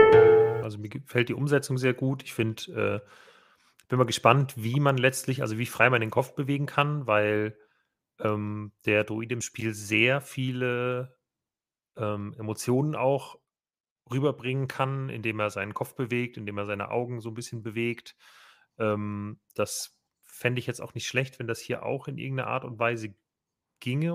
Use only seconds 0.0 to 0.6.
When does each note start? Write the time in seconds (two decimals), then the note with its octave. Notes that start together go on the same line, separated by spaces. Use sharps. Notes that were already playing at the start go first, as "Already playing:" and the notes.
Already playing: A4
0.12 A#2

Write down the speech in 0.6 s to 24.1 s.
Also mir gefällt die Umsetzung sehr gut. Ich finde, äh, bin mal gespannt, wie man letztlich, also wie frei man den Kopf bewegen kann, weil ähm, der Druid im Spiel sehr viele ähm, Emotionen auch rüberbringen kann, indem er seinen Kopf bewegt, indem er seine Augen so ein bisschen bewegt. Ähm, das fände ich jetzt auch nicht schlecht, wenn das hier auch in irgendeiner Art und Weise ginge.